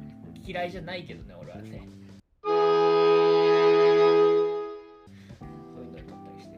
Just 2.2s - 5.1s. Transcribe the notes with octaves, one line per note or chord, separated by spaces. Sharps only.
E3 G#4 D#6